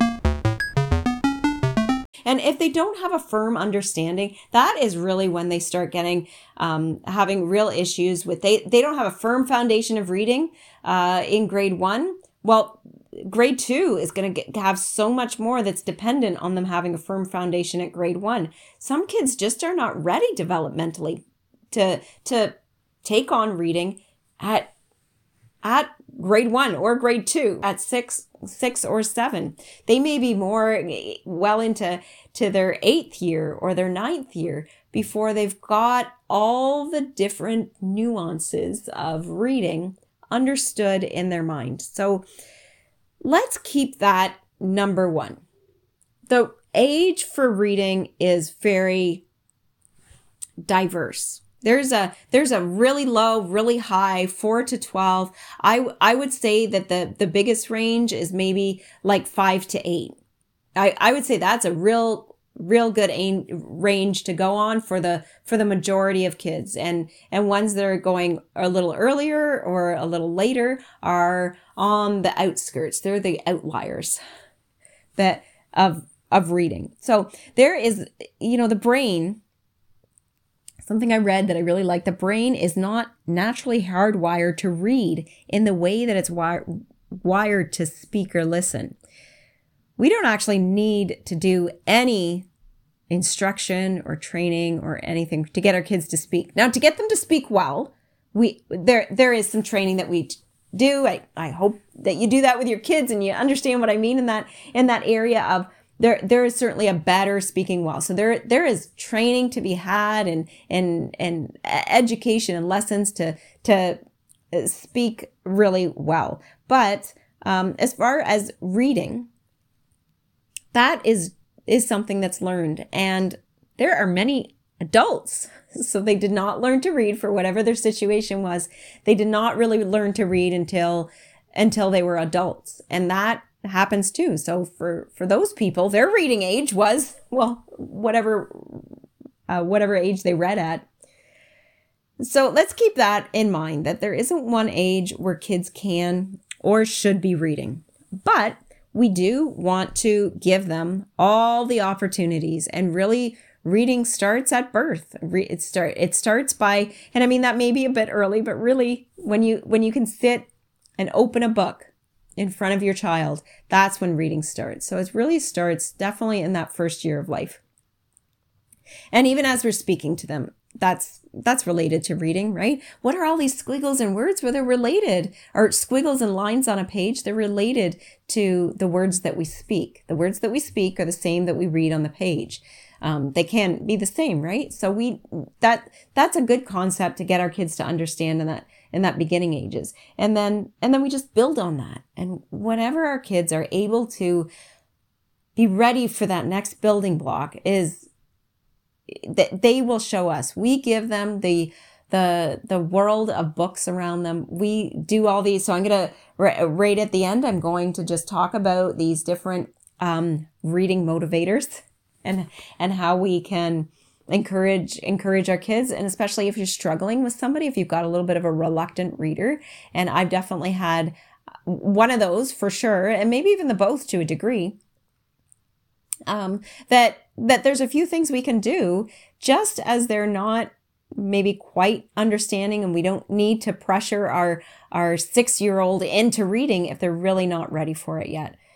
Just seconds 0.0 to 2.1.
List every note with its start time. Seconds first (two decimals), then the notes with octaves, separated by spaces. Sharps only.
0.01 A#3
0.25 D2
0.45 A2
0.60 G#6
0.77 C#3
0.91 E2
1.06 B3
1.24 C#4
1.44 D4
1.63 C3
1.77 A3
1.89 C4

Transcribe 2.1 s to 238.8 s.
And if they don't have a firm understanding, that is really when they start getting um, having real issues with they they don't have a firm foundation of reading uh, in grade one. Well, grade two is going to have so much more that's dependent on them having a firm foundation at grade one. Some kids just are not ready developmentally to to take on reading at at grade one or grade two at six six or seven. They may be more well into to their eighth year or their ninth year before they've got all the different nuances of reading understood in their mind. So let's keep that number one. The age for reading is very diverse there's a there's a really low, really high, 4 to 12. I I would say that the the biggest range is maybe like 5 to 8. I I would say that's a real real good aim, range to go on for the for the majority of kids and and ones that are going a little earlier or a little later are on the outskirts they're the outliers that of of reading so there is you know the brain something i read that i really like the brain is not naturally hardwired to read in the way that it's wi- wired to speak or listen we don't actually need to do any instruction or training or anything to get our kids to speak. Now, to get them to speak well, we there there is some training that we do. I, I hope that you do that with your kids and you understand what I mean in that in that area of there there is certainly a better speaking well. So there there is training to be had and and and education and lessons to to uh, speak really well. But um, as far as reading, that is is something that's learned and there are many adults so they did not learn to read for whatever their situation was they did not really learn to read until until they were adults and that happens too. So for for those people their reading age was well whatever uh, whatever age they read at. So let's keep that in mind that there isn't one age where kids can or should be reading. But we do want to give them all the opportunities. And really reading starts at birth. It start it starts by and i mean that may be a bit early but really when you when you can sit and open a book in front of your child that's when reading starts so it really starts definitely in that first year of life and even as we're speaking to them that's that's related to reading, right? What are all these squiggles and words? Well, they're related, or squiggles and lines on a page. They're related to the words that we speak. The words that we speak are the same that we read on the page. Um, they can be the same, right? So we that that's a good concept to get our kids to understand and that in that beginning ages, and then and then we just build on that. And whenever our kids are able to be ready for that next building block, is that they will show us. We give them the the the world of books around them. We do all these. So I'm gonna right at the end. I'm going to just talk about these different um, reading motivators and and how we can encourage encourage our kids and especially if you're struggling with somebody if you've got a little bit of a reluctant reader. And I've definitely had one of those for sure and maybe even the both to a degree. Um, that that there's a few things we can do just as they're not maybe quite understanding and we don't need to pressure our our six year old into reading if they're really not ready for it yet